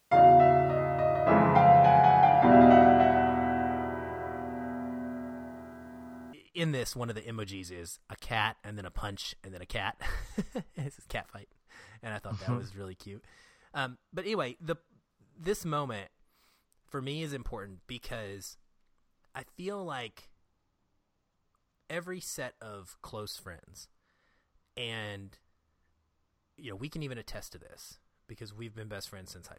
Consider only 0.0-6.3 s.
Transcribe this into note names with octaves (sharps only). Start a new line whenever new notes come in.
E2 C#3 F#3 D#5 F5
E5
D#5
D#5
D#5
F2 C#3 E3 G#3 E5
F5 G5
F#5 G#5
F#5 G#5
F5 G5
E2 B2 G3 F5
E5
D#5 F5
E5 F#5
E5 F#5